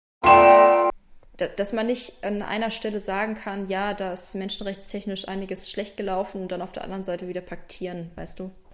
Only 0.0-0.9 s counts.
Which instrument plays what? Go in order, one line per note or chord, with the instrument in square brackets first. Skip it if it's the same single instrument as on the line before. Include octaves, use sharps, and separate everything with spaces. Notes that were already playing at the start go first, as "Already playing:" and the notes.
[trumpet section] A3 B3 A#5 [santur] F4 D5 [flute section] G5 [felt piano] C6 E7